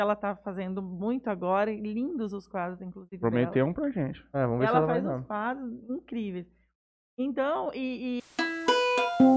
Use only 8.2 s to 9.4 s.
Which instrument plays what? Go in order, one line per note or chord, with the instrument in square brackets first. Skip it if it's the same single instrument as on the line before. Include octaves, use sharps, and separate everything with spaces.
[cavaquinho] E4
B4
F5
[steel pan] C4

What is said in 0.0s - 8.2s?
ela está fazendo muito agora, e lindos os quadros, inclusive. dela. Prometeu um pra gente. É, vamos ver se Ela ela vai faz uns quadros incríveis. Então, e,